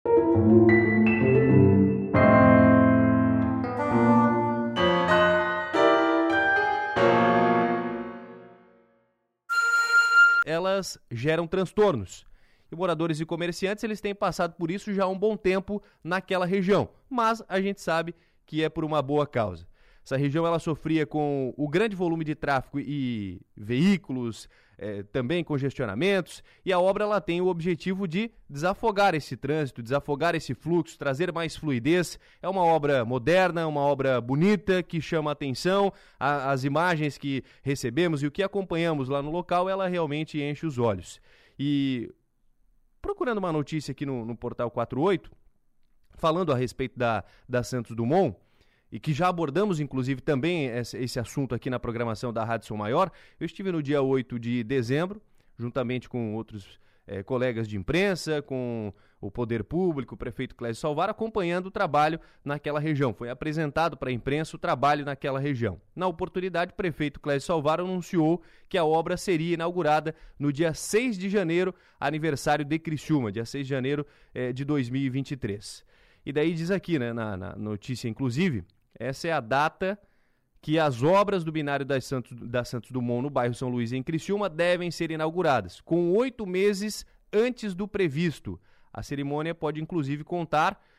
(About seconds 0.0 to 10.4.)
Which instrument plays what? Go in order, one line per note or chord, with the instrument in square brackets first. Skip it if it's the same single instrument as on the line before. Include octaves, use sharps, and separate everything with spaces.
[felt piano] A#4
E4
A2
F4
B6
A3
E7
C3
A4
G2
[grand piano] F2 A2 C4 D#5 C7
[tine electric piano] B3
[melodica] D4
[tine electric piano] A#2
[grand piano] F2 C#5 F#7
D#5 A5 C6 F#6
E4 G4 A#4 D5
G5 G6
G#4
B1 B2 F3 F#3 A#3 C#5
[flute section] F6